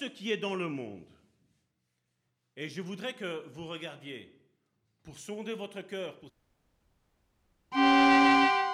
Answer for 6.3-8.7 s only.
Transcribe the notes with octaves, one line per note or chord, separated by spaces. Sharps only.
C#4 G4 F#5 C6